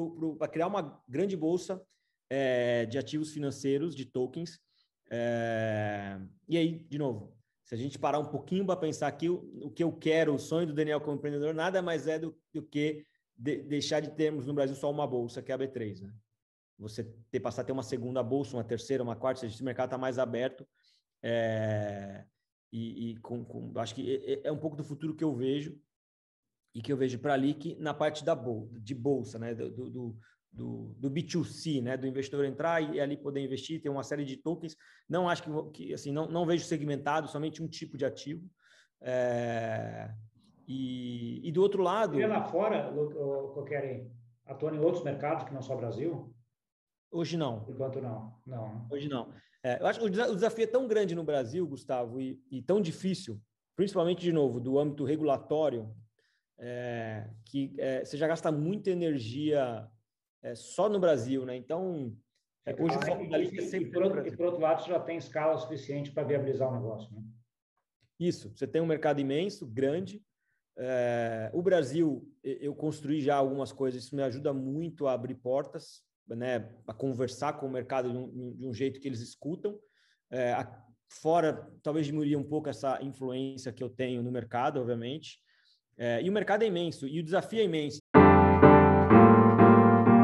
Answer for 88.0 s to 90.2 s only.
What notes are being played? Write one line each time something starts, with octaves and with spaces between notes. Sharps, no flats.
F2 D3 G3 D4
F2 D3 G3 D4
A2 G3 A#3 F4
A2 G3 A#3 F4
A#2 G3 A#3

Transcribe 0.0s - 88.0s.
para criar uma grande bolsa é, de ativos financeiros, de tokens. E aí, de novo, se a gente parar um pouquinho para pensar aqui, o, o, que eu quero, o sonho do Daniel como empreendedor, nada mais é do, do que de, deixar de termos no Brasil só uma bolsa, que é a B3. Né? Você ter, passar a ter uma segunda bolsa, uma terceira, uma quarta, seja, esse mercado está mais aberto. É, e, e com, com, acho que é, é, é, um pouco do futuro que eu vejo e que eu vejo para ali que na parte da bolsa, de bolsa, né? do, do, do, do B2C, né, do investidor entrar e, ali poder investir, tem uma série de tokens. Não acho que, que assim, não, não vejo segmentado, somente um tipo de ativo. É, e, e do outro lado. E lá fora, qualquer atuando em outros mercados que não só Brasil? Hoje não. Enquanto não, não. Hoje não. É, eu acho que o desafio é tão grande no Brasil, Gustavo, e, e tão difícil, principalmente de novo do âmbito regulatório, é, que é, você já gasta muita energia é, só no Brasil, né? Então, é, hoje ah, o foco da lista é sempre. E por, outro, e por outro lado, você já tem escala suficiente para viabilizar o negócio, né? Isso, você tem um mercado imenso, grande. É, o Brasil, eu construí já algumas coisas, isso me ajuda muito a abrir portas, né, a conversar com o mercado de um, de um jeito que eles escutam. É, a, fora, talvez diminuir um pouco essa influência que eu tenho no mercado, obviamente. É, e o mercado é imenso, e o desafio é imenso.